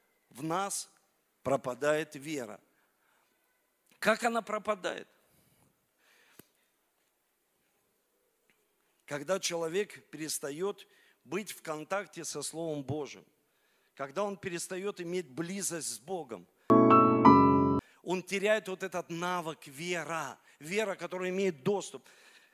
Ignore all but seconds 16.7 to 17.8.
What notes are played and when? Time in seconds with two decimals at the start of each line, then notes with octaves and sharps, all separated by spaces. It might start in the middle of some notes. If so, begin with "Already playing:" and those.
Already playing: B2 A3 C#4 E4 C#6
16.90 C#6 E6
17.25 F#2 C#3 G#3 B5 D6